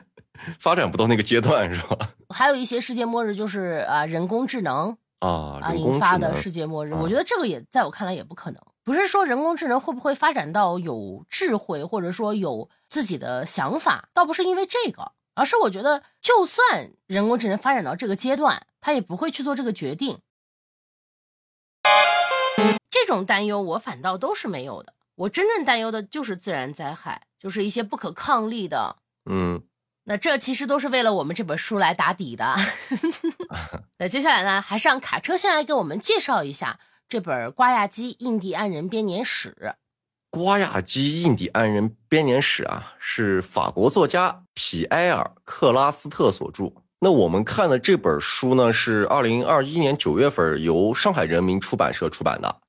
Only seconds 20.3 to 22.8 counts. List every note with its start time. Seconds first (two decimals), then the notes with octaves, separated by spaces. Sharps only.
21.85 D5 D#5 F#5 G#5 C6
22.04 F5
22.31 C5
22.58 G#3 A3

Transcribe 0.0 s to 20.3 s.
发展不到那个阶段是吧？还有一些世界末日就是啊人工智能啊，啊引发的世界末日，啊我觉得这个也在我看来也不可能。不是说人工智能会不会发展到有智慧，或者说有自己的想法，倒不是因为这个，而是我觉得就算人工智能发展到这个阶段，它也不会去做这个决定。